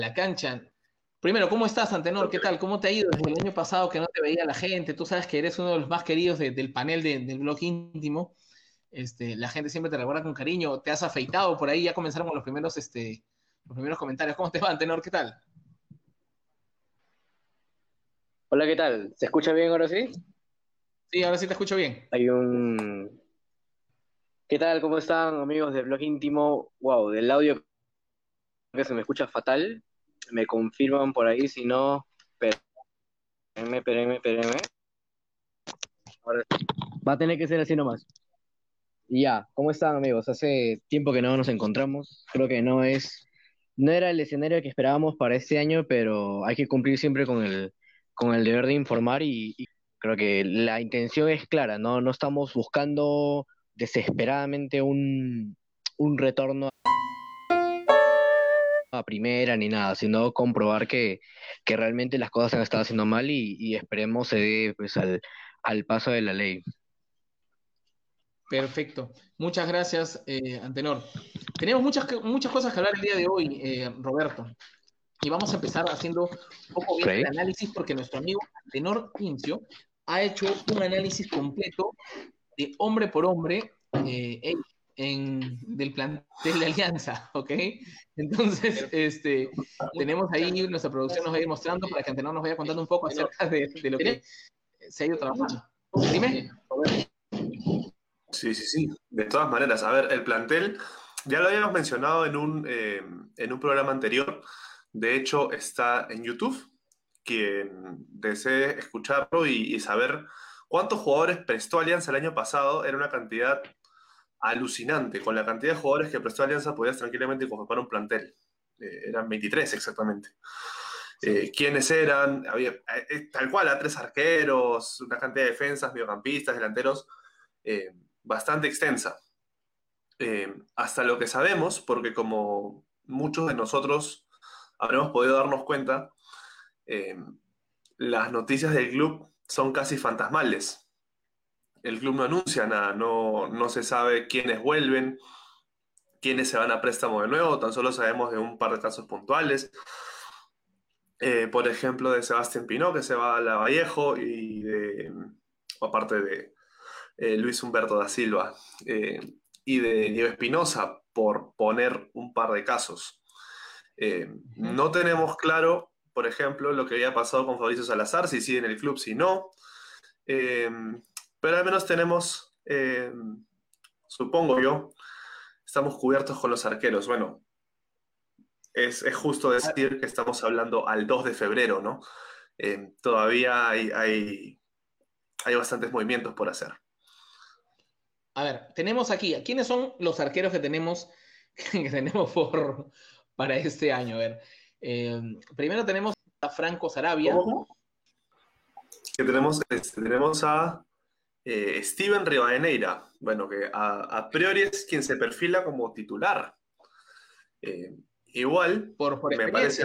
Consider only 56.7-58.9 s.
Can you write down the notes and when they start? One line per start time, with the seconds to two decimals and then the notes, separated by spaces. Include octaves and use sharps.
56.86 B5 C6
57.50 F4
57.88 A4 C#5 D5